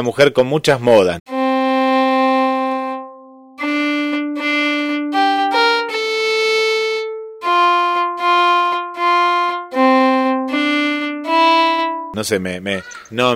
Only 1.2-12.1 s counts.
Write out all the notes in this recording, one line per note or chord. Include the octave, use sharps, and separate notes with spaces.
C4
D4
D4
G4
A#4
A4
F4
F4
F4
C4
D4
E4